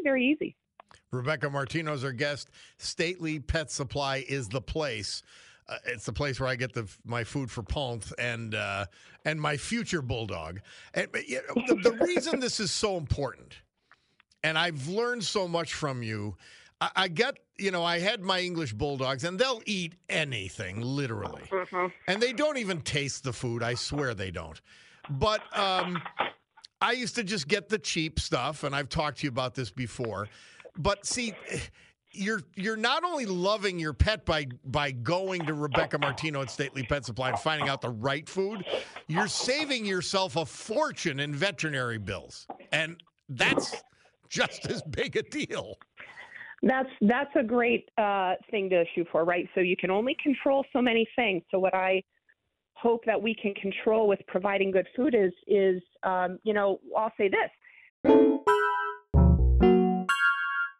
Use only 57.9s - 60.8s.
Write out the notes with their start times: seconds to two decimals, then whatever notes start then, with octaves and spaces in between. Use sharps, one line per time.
58.05 C4 C#4 D#4 E4 A4
58.47 G#4 B5 E6 F#6 G6
59.14 D2 B2 F3
59.39 B1
59.61 F#3 A#3 F#4
60.09 C#6 F6 G6 G#6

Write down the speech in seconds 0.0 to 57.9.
very easy. Rebecca Martino's our guest. Stately Pet Supply is the place. Uh, it's the place where I get the my food for Ponth and uh, and my future bulldog. And you know, the, the reason this is so important, and I've learned so much from you. I, I get, you know, I had my English bulldogs, and they'll eat anything, literally, and they don't even taste the food. I swear they don't. But um, I used to just get the cheap stuff, and I've talked to you about this before. But see, you're you're not only loving your pet by by going to Rebecca Martino at Stately Pet Supply and finding out the right food, you're saving yourself a fortune in veterinary bills, and that's just as big a deal. That's that's a great uh, thing to shoot for, right? So you can only control so many things. So what I hope that we can control with providing good food is is um, you know I'll say this